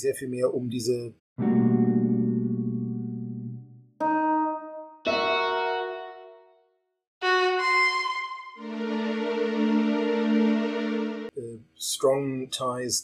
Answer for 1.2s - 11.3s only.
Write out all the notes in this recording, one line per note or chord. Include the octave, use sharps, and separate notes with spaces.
B2 G3 A3 A#3 D4 F#4
D#4
F#4 A#4 E5
F#4
C6
A3 D4 A#4